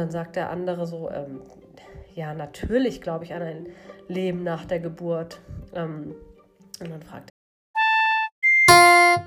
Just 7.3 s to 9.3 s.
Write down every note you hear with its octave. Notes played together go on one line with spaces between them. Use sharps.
A5
C7
F4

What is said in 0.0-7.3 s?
dann sagt der andere so, ähm, ja, natürlich glaube ich an ein Leben nach der Geburt. Ähm, und dann fragt